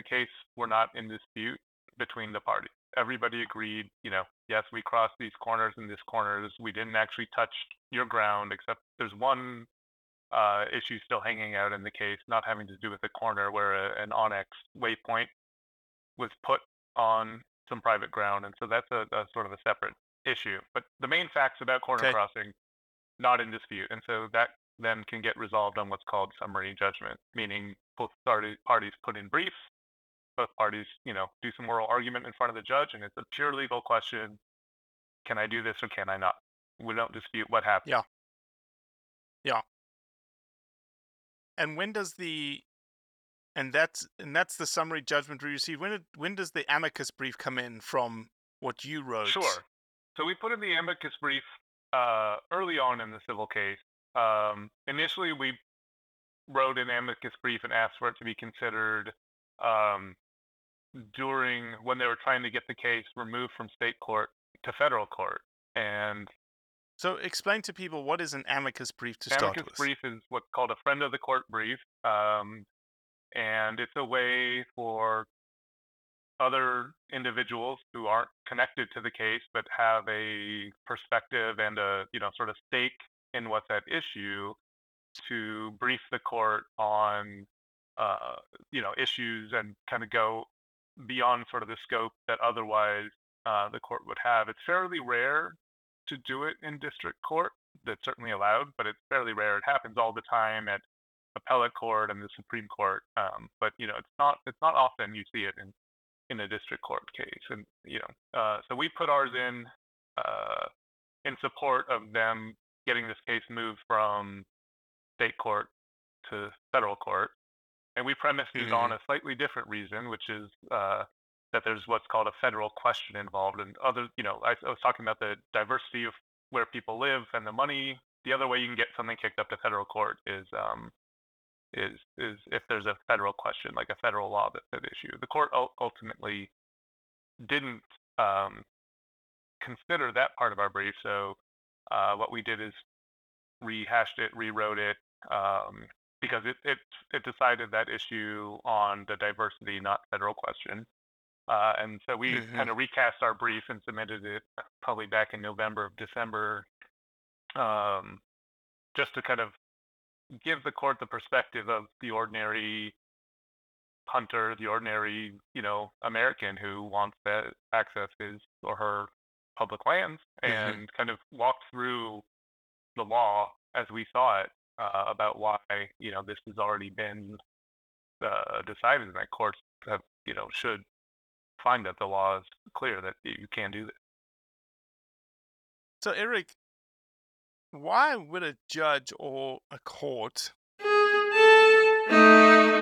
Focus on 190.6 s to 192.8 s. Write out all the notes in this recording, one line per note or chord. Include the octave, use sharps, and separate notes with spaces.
G#4
A4 A5
A3 D#4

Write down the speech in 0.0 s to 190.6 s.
case were not in dispute between the parties. Everybody agreed, you know, yes, we crossed these corners and these corners. We didn't actually touch your ground, except there's one uh, issue still hanging out in the case, not having to do with the corner where a, an onX waypoint was put on some private ground, and so that's a, a sort of a separate issue. But the main facts about corner Okay. crossing, not in dispute, and so that then can get resolved on what's called summary judgment, meaning both party- parties put in briefs, both parties, you know, do some oral argument in front of the judge, and it's a pure legal question: Can I do this or can I not? We don't dispute what happened. Yeah. Yeah. And when does the and that's and that's the summary judgment we received. When it, when does the amicus brief come in from what you wrote? Sure. So we put in the amicus brief uh, early on in the civil case. Um, initially, we wrote an amicus brief and asked for it to be considered um, during when they were trying to get the case removed from state court to federal court. And So explain to people what is an amicus brief to start with. amicus brief is what's called a friend of the court brief, um, and it's a way for other individuals who aren't connected to the case but have a perspective and a you know sort of stake in what's at issue to brief the court on uh, you know issues and kind of go beyond sort of the scope that otherwise uh, the court would have. It's fairly rare to do it in district court that's certainly allowed, but it's fairly rare. It happens all the time at appellate court and the Supreme Court, um, but you know it's not it's not often you see it in in a district court case. And you know, uh, so we put ours in uh, in support of them getting this case moved from state court to federal court, and we premised it on a slightly different reason, which is uh, that there's what's called a federal question involved, and other you know I, I was talking about the diversity of where people live and the money. The other way you can get something kicked up to federal court is um, is is if there's a federal question, like a federal law that's at issue. The court ultimately didn't um, consider that part of our brief, so uh, what we did is rehashed it, rewrote it, um, because it, it it decided that issue on the diversity, not federal question. Uh, and so we Mhm. kind of recast our brief and submitted it probably back in November of December, um, just to kind of give the court the perspective of the ordinary hunter, the ordinary, you know, American who wants to access his or her public lands and kind of walk through the law as we saw it uh, about why, you know, this has already been uh, decided and that courts have, you know, should find that the law is clear that you can do this. So Erik, why would a judge or a court,